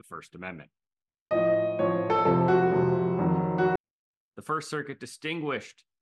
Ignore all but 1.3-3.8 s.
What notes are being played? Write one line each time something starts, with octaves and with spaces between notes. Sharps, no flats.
A2 F3 D#5
A2 F3 C#5
A4
F2 C3 F3 A4
F#4
F2 C3 F3
F2 D#3 F#3
F#4